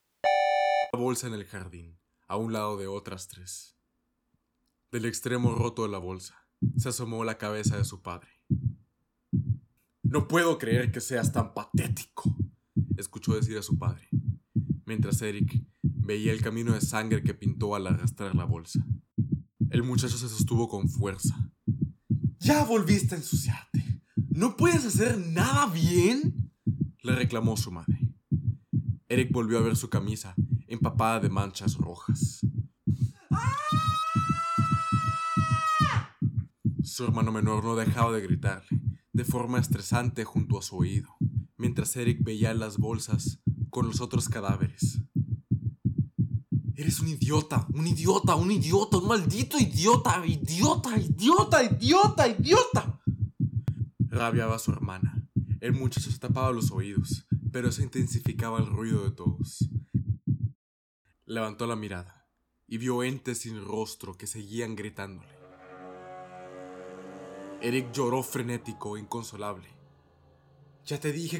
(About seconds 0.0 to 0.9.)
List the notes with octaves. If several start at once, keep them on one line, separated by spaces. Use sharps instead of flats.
D5 F#5 G5